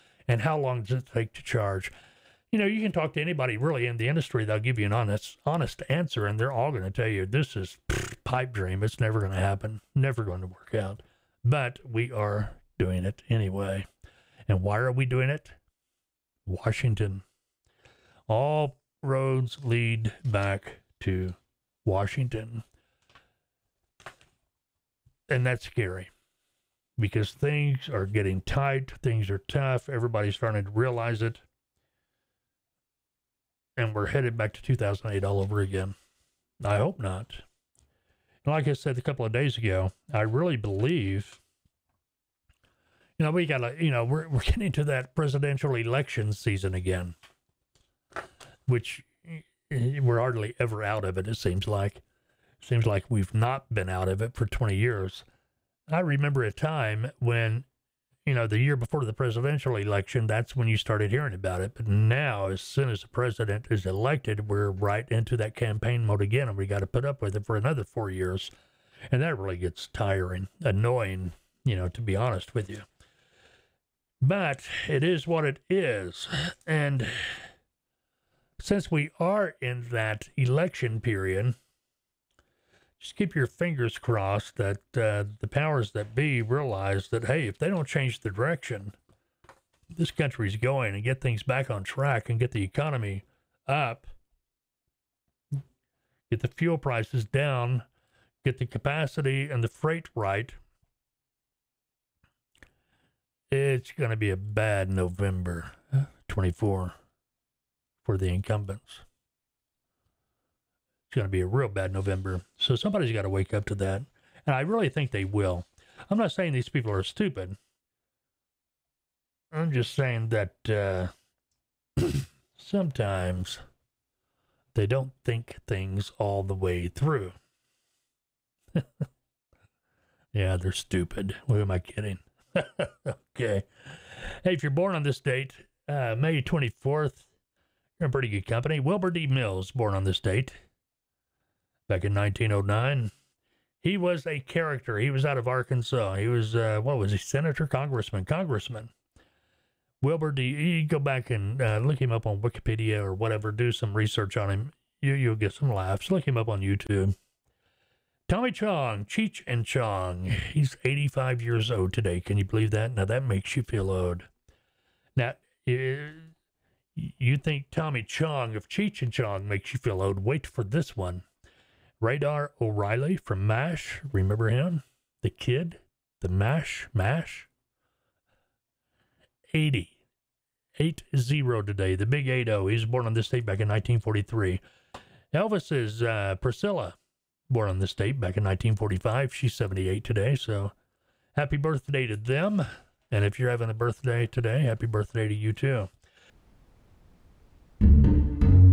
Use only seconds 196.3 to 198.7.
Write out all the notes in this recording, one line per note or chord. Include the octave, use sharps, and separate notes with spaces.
F#1 D2
D4
F#2